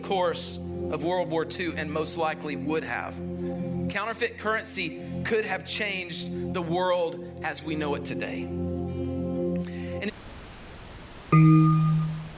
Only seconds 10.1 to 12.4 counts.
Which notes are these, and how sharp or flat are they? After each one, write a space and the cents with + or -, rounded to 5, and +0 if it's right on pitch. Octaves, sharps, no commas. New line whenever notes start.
D#3 +25 D#6 -35